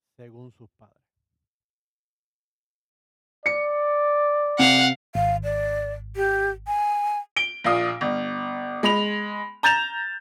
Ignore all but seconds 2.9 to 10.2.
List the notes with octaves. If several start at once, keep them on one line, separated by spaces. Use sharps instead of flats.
D5 C#7
C3 F5 F#5
G#1 F5
D5
G4
G#5
D7 G7
A#1 A#2 F5 D#6
G1
G#3 B5 F7
A#5 G6 A6 E7 F7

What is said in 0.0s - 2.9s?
según sus padres.